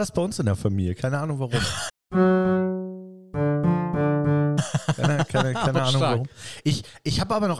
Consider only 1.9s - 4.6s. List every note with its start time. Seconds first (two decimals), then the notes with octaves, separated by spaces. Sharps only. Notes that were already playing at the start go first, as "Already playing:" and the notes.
2.14 F#3
3.35 D3
3.64 F3
3.94 D3
4.25 D3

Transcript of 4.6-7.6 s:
Keine, keine, keine Ahnung stark. warum. Ich, ich habe aber noch